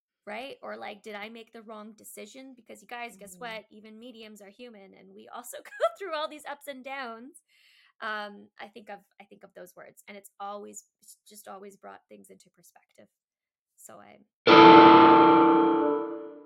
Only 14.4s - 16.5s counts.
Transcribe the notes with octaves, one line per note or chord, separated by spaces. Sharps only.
D4 E4 A4 A#4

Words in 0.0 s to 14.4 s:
right, or like did I make the wrong decision? Because you guys, guess Mhm. what? Even mediums are human, and we also go through all these ups and downs. Um, I think of I think of those words, and it's always it's just always brought things into perspective. So I,